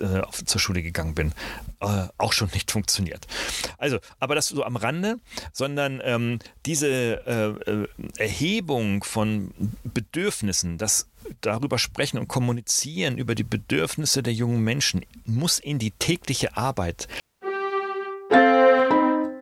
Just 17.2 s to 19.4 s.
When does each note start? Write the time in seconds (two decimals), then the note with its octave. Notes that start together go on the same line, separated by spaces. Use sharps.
17.43 G4
18.31 C4 A4 F5 A6
18.91 D#4 B5